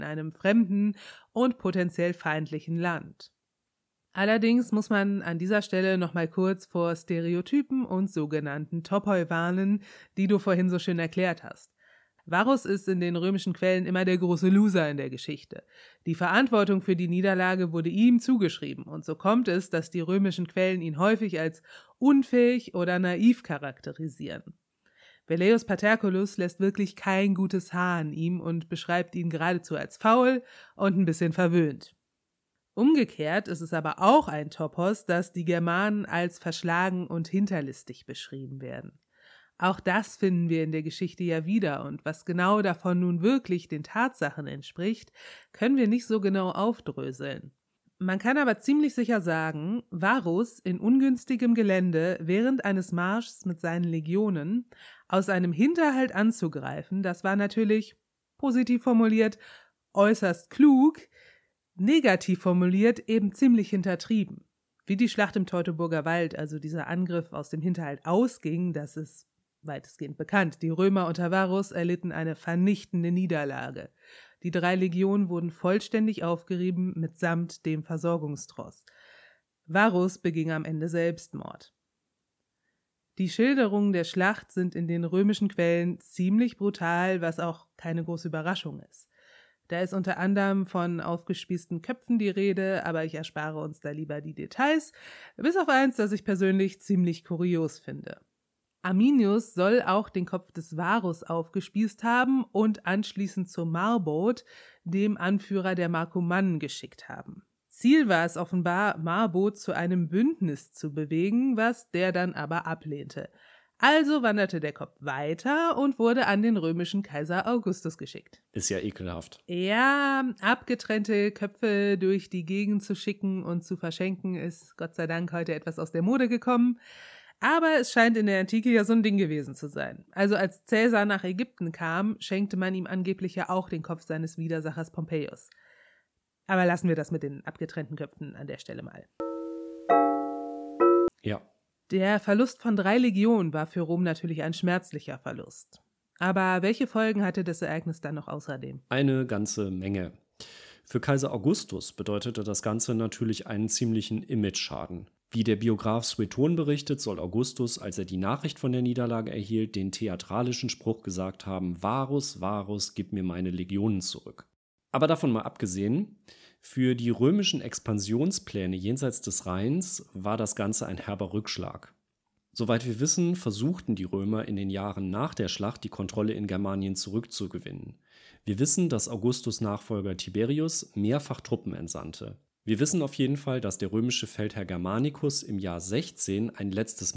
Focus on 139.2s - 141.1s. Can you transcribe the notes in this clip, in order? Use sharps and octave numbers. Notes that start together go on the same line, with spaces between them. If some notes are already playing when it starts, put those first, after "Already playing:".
Already playing: E4 A#4 C#5
D4 G4 A#4 C#5 F5
F4 A#4 C#5